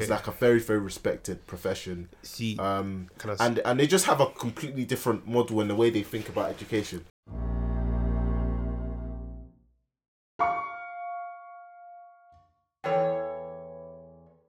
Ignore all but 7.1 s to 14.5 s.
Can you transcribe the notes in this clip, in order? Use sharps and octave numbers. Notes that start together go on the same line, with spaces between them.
A#1 C3
F5 C#6
E2 E3 A4 C#5 G5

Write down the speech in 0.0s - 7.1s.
It's like a very, very respected profession. See, Um, Can I s- and and they just have a completely different model in the way they think about education.